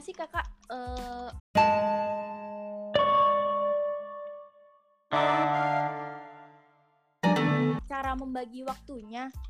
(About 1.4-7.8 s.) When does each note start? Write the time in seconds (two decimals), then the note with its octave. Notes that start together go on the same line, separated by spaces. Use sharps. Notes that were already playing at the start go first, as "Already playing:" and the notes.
1.55 G#3 A5
2.96 D5 C#6
5.13 D3 D#4 D5 E5
5.52 F5
7.23 F3 G3 D4 D5 G#5 A#5
7.36 D#3 A3 B3 D4
7.48 D3 B3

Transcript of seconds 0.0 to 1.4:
sih kakak uh,